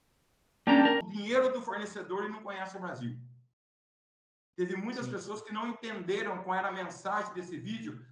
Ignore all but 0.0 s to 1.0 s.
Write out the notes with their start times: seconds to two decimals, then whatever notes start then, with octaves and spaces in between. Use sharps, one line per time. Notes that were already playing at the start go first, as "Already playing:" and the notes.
0.67 A#3 C#4 D4 G5 A5 A#5
0.85 A#4